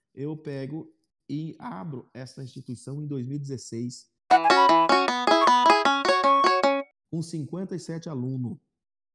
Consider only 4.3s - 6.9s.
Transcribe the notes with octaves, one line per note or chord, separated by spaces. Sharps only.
E3 F#5
G#5
C#4 F#4
B5
E3
C#4 F#4
B3
E4 G#4
C#6
B3 B5
E4 G#4
C#4
F#4 C#5
C#4 C#6
F#4 C#5
C#4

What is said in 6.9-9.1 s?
com 57 alunos.